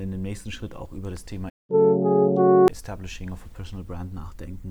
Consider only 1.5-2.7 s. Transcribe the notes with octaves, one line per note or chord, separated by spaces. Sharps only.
C#3 F#3 A3 A4
G#4
F#4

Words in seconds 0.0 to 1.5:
in dem nächsten Schritt auch über das Thema